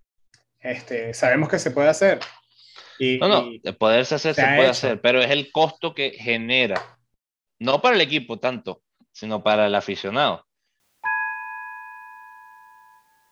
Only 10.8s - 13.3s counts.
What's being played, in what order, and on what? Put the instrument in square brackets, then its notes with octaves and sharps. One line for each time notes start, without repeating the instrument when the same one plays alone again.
[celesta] A5 B5 G#6 D#7